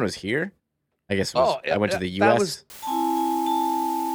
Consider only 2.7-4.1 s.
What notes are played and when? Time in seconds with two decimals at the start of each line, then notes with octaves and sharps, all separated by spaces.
2.82 A5
2.87 C4 E4 G#5
3.16 G#5
3.46 A5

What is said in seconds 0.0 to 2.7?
was here? I guess was, I went to the U.S. That was